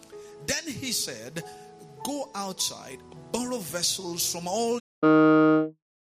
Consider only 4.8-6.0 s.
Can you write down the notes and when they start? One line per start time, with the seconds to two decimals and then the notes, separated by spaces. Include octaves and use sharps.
5.03 D#3